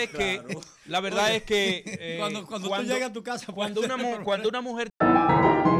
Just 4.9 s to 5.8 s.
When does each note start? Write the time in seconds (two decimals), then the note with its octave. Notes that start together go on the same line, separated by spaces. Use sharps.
5.00 A1 E3 B3 D#4 E6 A6
5.15 G5 G#5 D6
5.28 D#1 A1 D#2 A#5 B6
5.43 D#4 F4 G4 G5 A#5
5.65 F1 E3 G#3 C6